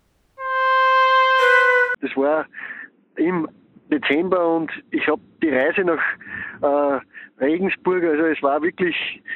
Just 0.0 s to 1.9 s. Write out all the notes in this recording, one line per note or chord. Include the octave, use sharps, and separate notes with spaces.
C5
B4